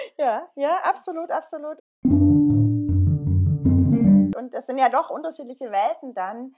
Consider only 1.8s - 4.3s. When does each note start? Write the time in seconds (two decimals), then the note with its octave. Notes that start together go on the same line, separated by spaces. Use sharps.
2.05 C4
2.10 F#2 D4
2.30 D3
2.50 A2
2.89 F#2
3.07 D3
3.27 F#2
3.46 D3
3.65 F#2 C4
3.78 C4
3.85 D3
3.92 A#3
4.04 G2 G3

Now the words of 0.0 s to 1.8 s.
ja, ja, absolut, absolut.